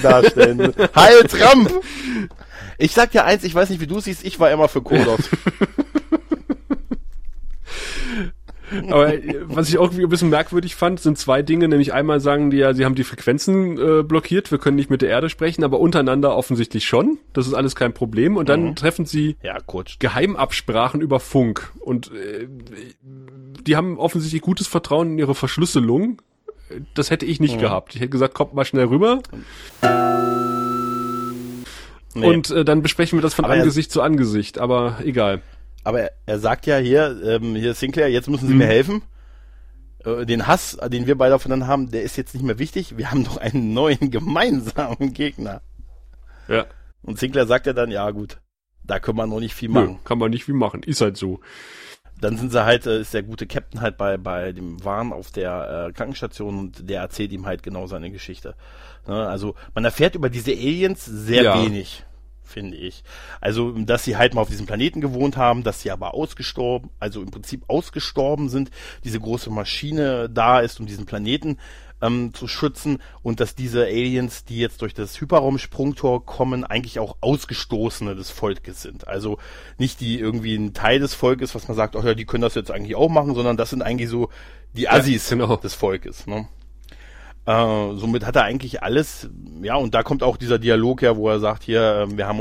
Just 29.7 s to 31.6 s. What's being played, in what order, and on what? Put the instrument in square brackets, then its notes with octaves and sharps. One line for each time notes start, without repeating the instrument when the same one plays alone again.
[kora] B2 [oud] F4 F#4 F5 [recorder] E6